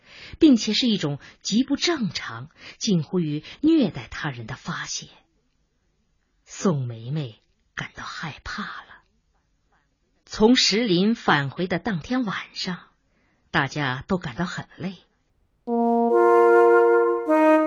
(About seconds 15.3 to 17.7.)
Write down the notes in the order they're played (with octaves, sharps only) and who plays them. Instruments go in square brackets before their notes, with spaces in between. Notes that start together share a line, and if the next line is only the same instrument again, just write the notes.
[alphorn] A#3
[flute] F4 [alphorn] A#4
[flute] D#4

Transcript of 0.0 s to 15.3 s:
并且是一种极不正常、近乎于虐待他人的发泄。宋梅梅感到害怕了。从石林返回的当天晚上，大家都感到很累，